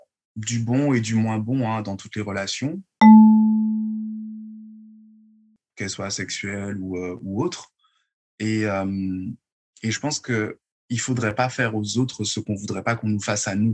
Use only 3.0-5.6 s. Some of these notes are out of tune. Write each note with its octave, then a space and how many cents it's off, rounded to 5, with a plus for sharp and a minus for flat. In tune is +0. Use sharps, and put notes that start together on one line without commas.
A3 -25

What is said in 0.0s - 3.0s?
du bon et du moins bon hein, dans toutes les relations,